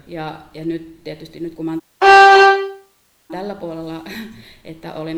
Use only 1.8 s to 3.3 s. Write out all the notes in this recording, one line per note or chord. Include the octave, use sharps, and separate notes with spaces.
G4